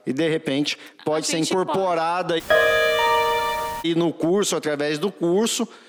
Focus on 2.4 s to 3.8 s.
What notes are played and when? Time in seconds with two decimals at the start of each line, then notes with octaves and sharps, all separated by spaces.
2.50 A#4 C5 D5 D#5 G#6
2.99 A#5